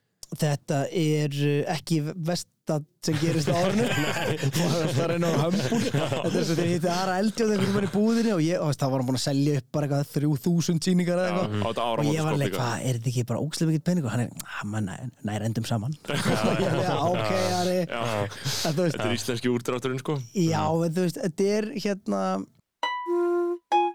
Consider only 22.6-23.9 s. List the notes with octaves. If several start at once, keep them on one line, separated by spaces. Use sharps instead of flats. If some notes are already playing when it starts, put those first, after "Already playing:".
B5
F4
F4 G#5